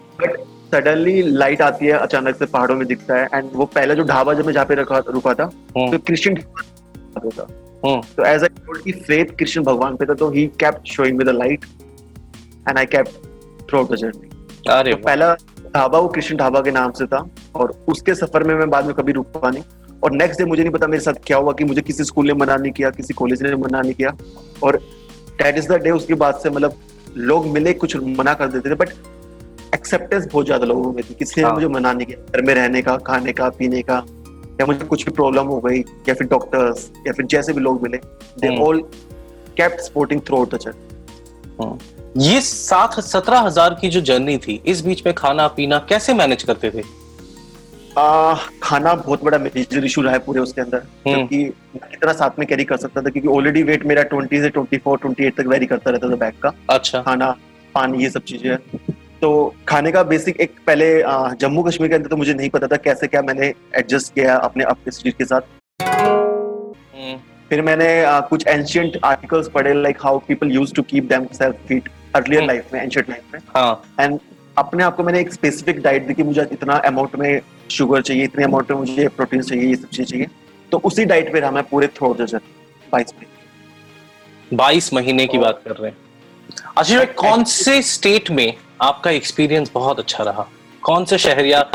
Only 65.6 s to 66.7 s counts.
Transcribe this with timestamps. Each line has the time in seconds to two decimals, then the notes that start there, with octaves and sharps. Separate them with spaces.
65.80 F#3
65.86 B4
65.92 G#4
65.99 G#3
66.05 A#3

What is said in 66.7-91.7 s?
हम्म, फिर मैंने कुछ एंशियंट आर्टिकल्स पढ़े like how people use to keep themselves fit earlier. Life में एंशियंट लाइफ में। हाँ। एंड अपने आप को मैंने एक स्पेसिफिक डाइट दी कि मुझे इतना अमाउंट में शुगर चाहिए इतने अमाउंट में मुझे प्रोटीन चाहिए ये सब चीज़ें चाहिए। तो उसी डाइट पे रहा मैं पूरे थ्रू बाईस में बाईस महीने की बात कर रहे हैं। आशीष कौन से स्टेट में आपका एक्सपीरियंस बहुत अच्छा रहा। कौन से शहर या